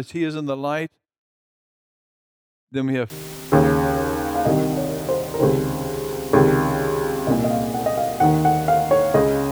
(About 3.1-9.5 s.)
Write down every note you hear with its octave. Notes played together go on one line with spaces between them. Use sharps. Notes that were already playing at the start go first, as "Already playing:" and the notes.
Already playing: C3 D#3
D#2 C#3
F5
C2 C3 D#3 D#5
C#5
C5
A#4
C#2 C3 D#3 C5
C#2 C3 D#3
C2 A#2 D#5
D#5
F5
F#5
D#5
F5
D#2 D#3 F#5
F#5
F5
C#5
C#2 C#3 D#5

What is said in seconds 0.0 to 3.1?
as he is in the light, then we have